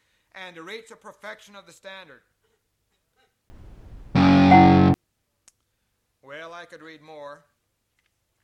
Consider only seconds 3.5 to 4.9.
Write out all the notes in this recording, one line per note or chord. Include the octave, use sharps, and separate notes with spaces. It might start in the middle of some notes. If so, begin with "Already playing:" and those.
F#2 C#3
E4 F#5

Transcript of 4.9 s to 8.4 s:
Well, I could read more.